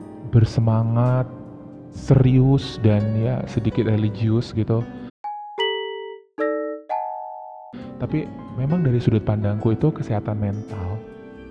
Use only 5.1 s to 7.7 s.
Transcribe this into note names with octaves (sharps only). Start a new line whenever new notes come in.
G#5
G4 A4 A#5 B6 F#7
D#4 A4 D5 E6 A#6
D#5 F#5 G#5 A5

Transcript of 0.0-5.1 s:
bersemangat, serius dan ya sedikit religius gitu.